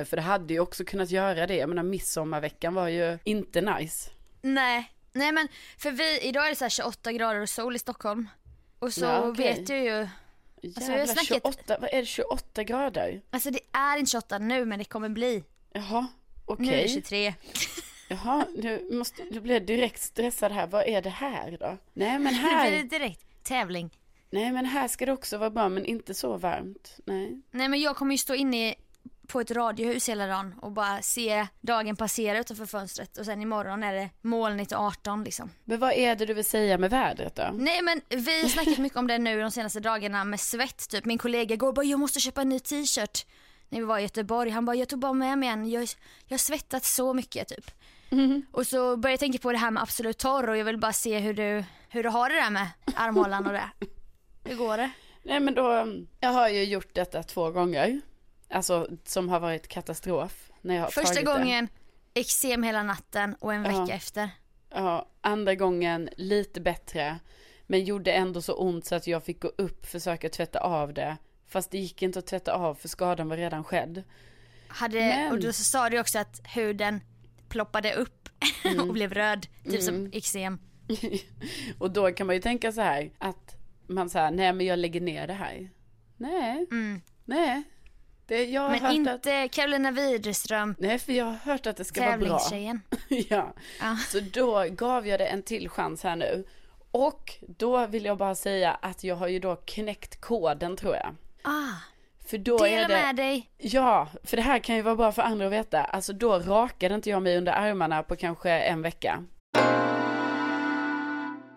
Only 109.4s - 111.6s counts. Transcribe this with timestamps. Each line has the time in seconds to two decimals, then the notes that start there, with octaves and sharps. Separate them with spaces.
109.55 B2 A#3 C4 D4 E4 G#4 C5 C#5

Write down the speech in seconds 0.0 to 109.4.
För det hade ju också kunnat göra det. Jag menar midsommarveckan var ju inte nice. Nej, nej men för vi, idag är det så här 28 grader och sol i Stockholm. Och så Ja, okej. vet du ju, Jävlar, Alltså, jag har snackat- 28, vad är det 28 grader? alltså det är inte 28 nu men det kommer bli. Jaha, okej. Nu är det 23. Jaha, nu, måste, nu blir jag direkt stressad här. Vad är det här då? Nej men Nu blir här. det direkt tävling. Nej men här ska det också vara bra men inte så varmt. Nej. Nej men jag kommer ju stå inne på ett radiohus hela dagen och bara se dagen passera utanför fönstret och sen imorgon är det molnigt och 18 liksom. Men vad är det du vill säga med vädret då? Nej men vi har snackat mycket om det nu de senaste dagarna med svett typ. Min kollega går bara jag måste köpa en ny t-shirt. När vi var i Göteborg, han bara jag tog bara med mig en, jag, jag har svettat så mycket typ. Mm. Och så började jag tänka på det här med Absolut Torr och jag vill bara se hur du, hur du har det där med armhålan och det. Hur går det? Nej men då, jag har ju gjort detta två gånger. Alltså som har varit katastrof. När jag har Första gången eksem hela natten och en Ja. vecka efter. Ja, andra gången lite bättre. Men gjorde ändå så ont så att jag fick gå upp, försöka tvätta av det. Fast det gick inte att tvätta av för skadan var redan skedd. Hade, Men- Och då så sa du också att huden ploppade upp och blev röd. Typ som Mm. eksem. Och då kan man ju tänka så här att man säger nej men jag lägger ner det här. Nej, Mm. nej. Det, jag har Men hört att, inte Carolina Widerström, nej för jag har hört att det ska vara bra. ja. Ja. Så då gav jag det en till chans här nu. Och då vill jag bara säga att jag har ju då knäckt koden tror jag. Ah, För då är dela det... med dig. Ja, för det här kan ju vara bra för andra att veta. Alltså då rakade inte jag mig under armarna på kanske en vecka.